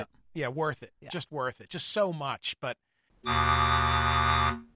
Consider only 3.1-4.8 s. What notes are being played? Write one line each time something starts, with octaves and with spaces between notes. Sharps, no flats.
D#2 B2 D6 D#6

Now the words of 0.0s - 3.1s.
it. Yeah, worth it. Yeah. Just worth it. Just so much, but